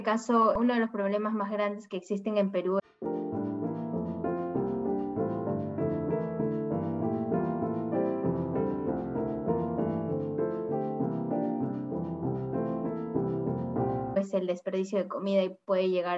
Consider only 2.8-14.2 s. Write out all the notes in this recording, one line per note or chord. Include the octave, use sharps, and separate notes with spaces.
F3 A3 D4 G4 A#4
A2 G3 D4
E3 A#3 E4
F2 E3 A3
F3 C4 F4
C2 C3 G3 A#3
G3 D4 G4
A2 E3 G3 C4 F4
G2 D3 A3
F2 D3 A3 E4
E3 A3 E4 A#4 E5
D3 A3 E4
G2 E3 A#3
A#2 A3 E4 G4
E2 E3 G3 A#3 F4
A2 E3 A#3 F4 A4
G3 C4 E4 G4 D5
F2 C3 E3
D2 D3 G3 C4
C2 C3 F3 A3 C4
D2 D3 A3 E4 A#4
F2 E3 A#3 F4 A#4
G2 E3 A3
D3 A3 C4
F3 A3 E4 A4 C5
D3 A3 C4 G4 C5
C3 E3 G3 A#3
F3 A#3 D4 G4 D5
C3 G3 D4
F2 E3 G3
C2 C3 G3
E3 A3 C4 F4 C5
E3 A#3 E4 A4 E5
C2 C3 E3 G3
F2 C3 G3 A#3
C2 A#2 G3 C4 G4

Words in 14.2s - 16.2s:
es el desperdicio de comida y puede llegar